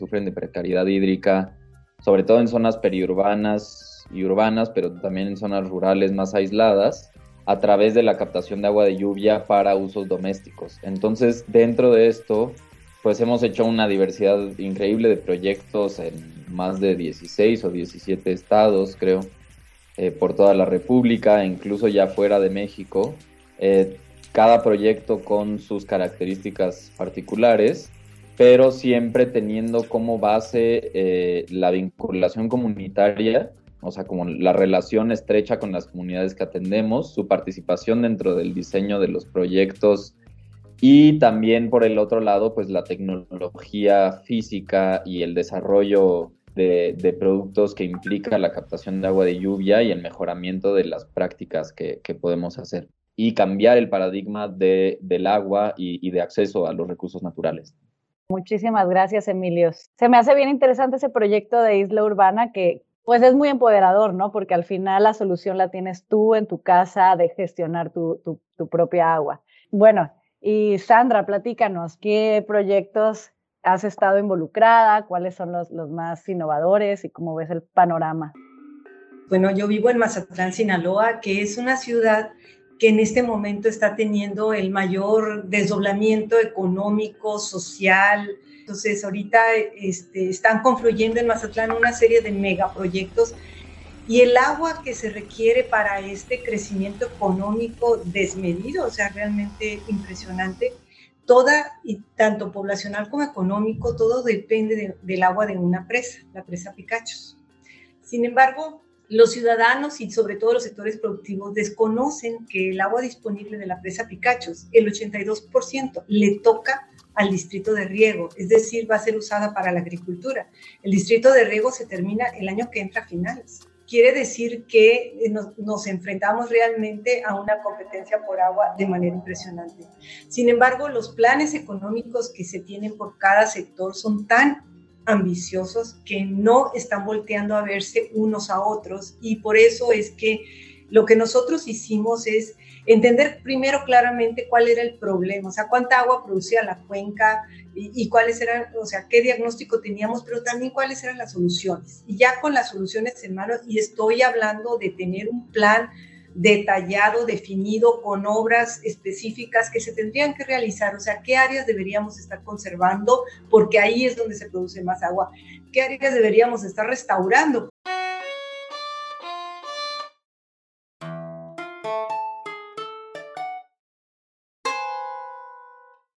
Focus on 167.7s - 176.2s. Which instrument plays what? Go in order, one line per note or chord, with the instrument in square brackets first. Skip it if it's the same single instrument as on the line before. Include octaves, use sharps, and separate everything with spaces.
[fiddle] F#4
C#5
D5
F4
D5
[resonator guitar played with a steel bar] E2
F4
A3
A5
G#4
A4
D5
F#5
[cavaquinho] B4 C5 G#5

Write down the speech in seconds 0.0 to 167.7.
sufren de precariedad hídrica, sobre todo en zonas periurbanas y urbanas, pero también en zonas rurales más aisladas, a través de la captación de agua de lluvia para usos domésticos. Entonces, dentro de esto, pues hemos hecho una diversidad increíble de proyectos en más de 16 o 17 estados, creo. Eh, por toda la República, incluso ya fuera de México. Eh, cada proyecto con sus características particulares, pero siempre teniendo como base eh, la vinculación comunitaria, o sea, como la relación estrecha con las comunidades que atendemos, su participación dentro del diseño de los proyectos y también por el otro lado, pues la tecnología física y el desarrollo de, productos que implica la captación de agua de lluvia y el mejoramiento de las prácticas que, podemos hacer y cambiar el paradigma de, del agua y, de acceso a los recursos naturales. Muchísimas gracias, Emilio. Se me hace bien interesante ese proyecto de Isla Urbana que pues es muy empoderador, ¿no? Porque al final la solución la tienes tú en tu casa de gestionar tu, tu, propia agua. Bueno, y Sandra, platícanos, ¿qué proyectos has estado involucrada? ¿Cuáles son los, los más innovadores y cómo ves el panorama? Bueno, yo vivo en Mazatlán, Sinaloa, que es una ciudad que en este momento está teniendo el mayor desdoblamiento económico, social. Entonces, ahorita este, están confluyendo en Mazatlán una serie de megaproyectos y el agua que se requiere para este crecimiento económico desmedido, o sea, realmente impresionante, toda, y tanto poblacional como económico, todo depende del agua de una presa, la presa Picachos. Sin embargo, los ciudadanos y sobre todo los sectores productivos desconocen que el agua disponible de la presa Picachos, el 82%, le toca al distrito de riego, es decir, va a ser usada para la agricultura. El distrito de riego se termina el año que entra a finales quiere decir que eh, nos, enfrentamos realmente a una competencia por agua de manera impresionante. Sin embargo, los planes económicos que se tienen por cada sector son tan ambiciosos que no están volteando a verse unos a otros y por eso es que lo que nosotros hicimos es entender primero claramente cuál era el problema, o sea, cuánta agua producía la cuenca y, cuáles eran, o sea, qué diagnóstico teníamos, pero también cuáles eran las soluciones. Y ya con las soluciones en mano, y estoy hablando de tener un plan detallado, definido, con obras específicas que se tendrían que realizar, o sea, qué áreas deberíamos estar conservando, porque ahí es donde se produce más agua, qué áreas deberíamos estar restaurando,